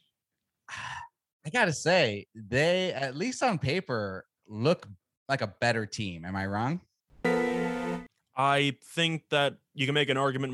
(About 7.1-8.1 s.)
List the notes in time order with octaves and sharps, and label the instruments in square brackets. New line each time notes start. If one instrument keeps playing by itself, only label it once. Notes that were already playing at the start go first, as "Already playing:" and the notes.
[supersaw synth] F3 A4 [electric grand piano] B3 A#4 B6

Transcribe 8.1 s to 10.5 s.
I think that you can make an argument.